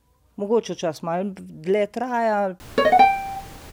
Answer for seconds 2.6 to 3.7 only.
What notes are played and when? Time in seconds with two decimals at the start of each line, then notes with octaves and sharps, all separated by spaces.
2.78 C#5
2.85 D#5
2.92 F#5
2.99 G5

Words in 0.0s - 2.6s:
mogoče čas malo dlje traja.